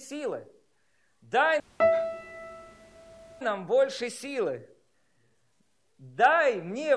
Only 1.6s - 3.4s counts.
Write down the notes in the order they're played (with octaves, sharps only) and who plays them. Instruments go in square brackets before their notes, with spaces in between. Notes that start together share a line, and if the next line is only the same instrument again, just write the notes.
[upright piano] E5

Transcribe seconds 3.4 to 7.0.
нам больше силы. Дай мне